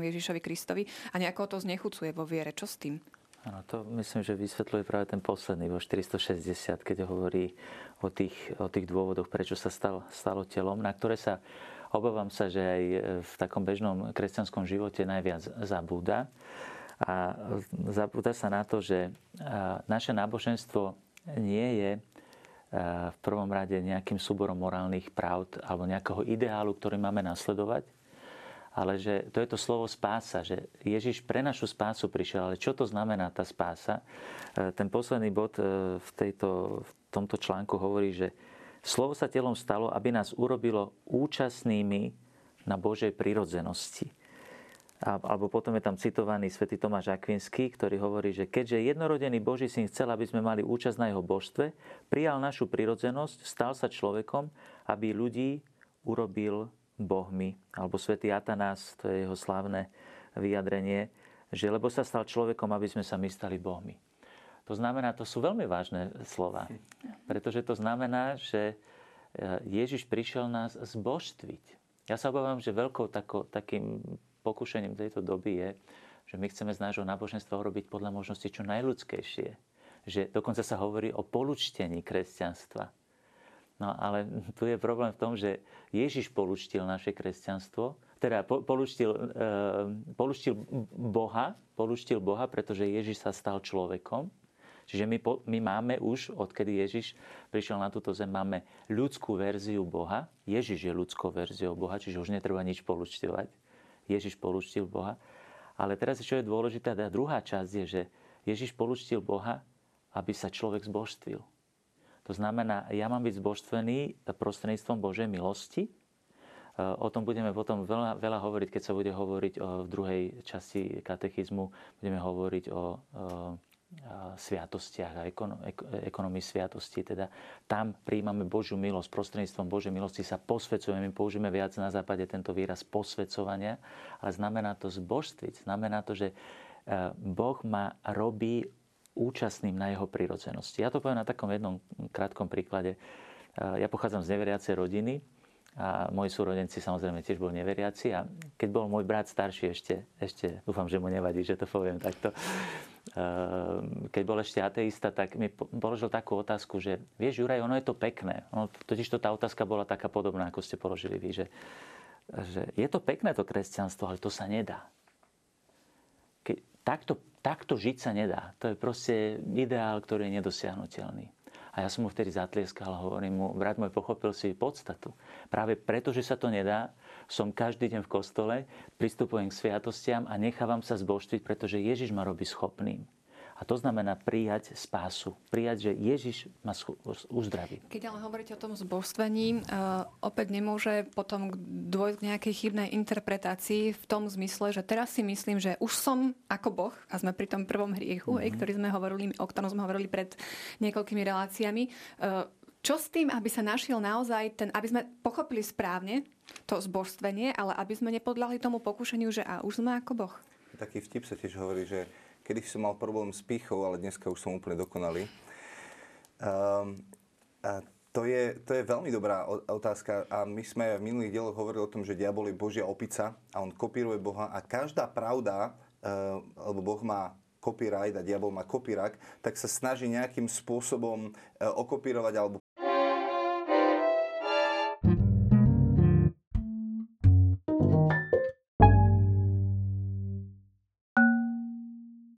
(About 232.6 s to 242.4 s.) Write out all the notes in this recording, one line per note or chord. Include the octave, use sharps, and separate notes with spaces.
C#4 F4 G4
F4
D#4 F4 G4 B4 C5 D5
E5
E4 G#4 D5 A5 F6
E2 G#2 D#3 F3
A#1 G2
B2 G#3 A3
C2 G2 C#3 A#3
D#2 G#2 D3 F3
A3
F#2
D#4
G1
D#3
A6
C5
A1 G2 A3 G#5
A#3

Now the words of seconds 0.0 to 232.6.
Ježišovi Kristovi a nejako to znechucuje vo viere. Čo s tým? Áno, to myslím, že vysvetľuje práve ten posledný, vo 460, keď hovorí o tých, o tých dôvodoch, prečo sa stal, stalo telom, na ktoré sa obávam sa, že aj v takom bežnom kresťanskom živote najviac zabúda. A zabúda sa na to, že naše náboženstvo nie je v prvom rade nejakým súborom morálnych pravd alebo nejakého ideálu, ktorý máme nasledovať, ale že to je to slovo spása, že Ježiš pre našu spásu prišiel. Ale čo to znamená tá spása? E, ten posledný bod e, v, tejto, v tomto článku hovorí, že Slovo sa telom stalo, aby nás urobilo účastnými na Božej prirodzenosti. Alebo potom je tam citovaný svätý Tomáš Akvinský, ktorý hovorí, že keďže jednorodený Boží syn chcel, aby sme mali účasť na jeho božstve, prijal našu prirodzenosť, stal sa človekom, aby ľudí urobil bohmi. Alebo svätý Atanás, to je jeho slávne vyjadrenie, že lebo sa stal človekom, aby sme sa my stali bohmi. To znamená, to sú veľmi vážne slova. Pretože to znamená, že e, Ježiš prišiel nás zbožstviť. Ja sa obávam, že veľkou tako, takým pokušením tejto doby je, že my chceme z nášho náboženstva urobiť podľa možnosti čo najľudskejšie. Že dokonca sa hovorí o polučtení kresťanstva. No ale tu je problém v tom, že Ježiš polučtil naše kresťanstvo, teda polučtil, e, polučtil Boha, polučtil Boha, pretože Ježiš sa stal človekom Čiže my, my máme už, odkedy Ježiš prišiel na túto zem, máme ľudskú verziu Boha. Ježiš je ľudskou verziou Boha, čiže už netreba nič polučťovať. Ježiš polučtil Boha. Ale teraz, čo je dôležité, tá druhá časť je, že Ježiš polučtil Boha, aby sa človek zbožstvil. To znamená, ja mám byť zbožstvený prostredníctvom Božej milosti. O tom budeme potom veľa, veľa hovoriť, keď sa bude hovoriť o, v druhej časti katechizmu. Budeme hovoriť o, o sviatostiach a ekonomii sviatosti. Teda tam príjmame Božiu milosť, prostredníctvom Božej milosti sa posvecujeme. My použijeme viac na západe tento výraz posvecovania, ale znamená to zbožstviť. Znamená to, že e, Boh ma robí účastným na jeho prírodzenosti. Ja to poviem na takom jednom krátkom príklade. E, ja pochádzam z neveriacej rodiny, a moji súrodenci samozrejme tiež boli neveriaci a keď bol môj brat starší ešte, ešte dúfam, že mu nevadí, že to poviem takto, keď bol ešte ateista, tak mi položil takú otázku, že vieš, Juraj, ono je to pekné. Ono, totiž to tá otázka bola taká podobná, ako ste položili vy, že, že je to pekné to kresťanstvo, ale to sa nedá. Ke, takto, takto žiť sa nedá. To je proste ideál, ktorý je nedosiahnutelný. A ja som mu vtedy zatlieskal a hovorím mu, brat môj, pochopil si podstatu. Práve preto, že sa to nedá, som každý deň v kostole, pristupujem k sviatostiam a nechávam sa zbožtviť, pretože Ježiš ma robí schopným. A to znamená prijať spásu. Prijať, že Ježiš ma uzdraví. Keď ale hovoríte o tom zbožstvení, uh, opäť nemôže potom dôjsť k nejakej chybnej interpretácii v tom zmysle, že teraz si myslím, že už som ako Boh, a sme pri tom prvom hriechu, mm-hmm. ktorý sme hovorili, o ktorom sme hovorili pred niekoľkými reláciami, uh, čo s tým, aby sa našiel naozaj ten, aby sme pochopili správne to zbožstvenie, ale aby sme nepodľahli tomu pokušeniu, že a už sme ako Boh? Taký vtip sa tiež hovorí, že kedy som mal problém s pichou, ale dneska už som úplne dokonalý. Um, a to je, to je veľmi dobrá otázka a my sme v minulých dieloch hovorili o tom, že diabol je Božia opica a on kopíruje Boha a každá pravda, uh, lebo Boh má copyright a diabol má copyright, tak sa snaží nejakým spôsobom e, okopírovať alebo